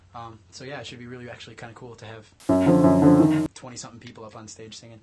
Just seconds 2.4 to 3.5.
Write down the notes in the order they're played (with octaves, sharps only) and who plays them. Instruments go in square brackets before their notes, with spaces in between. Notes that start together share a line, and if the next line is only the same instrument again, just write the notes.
[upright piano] F#2
D3 F3
F#2
D3 F3
D#3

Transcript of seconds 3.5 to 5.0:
twenty something people up on stage singing.